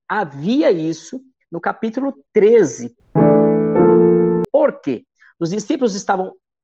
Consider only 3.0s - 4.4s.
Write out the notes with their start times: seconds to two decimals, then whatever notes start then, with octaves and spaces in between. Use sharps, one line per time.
3.15 E3 A3 D4
3.75 F3 A#3 F4 A4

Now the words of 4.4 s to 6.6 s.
Por quê? Os discípulos estavam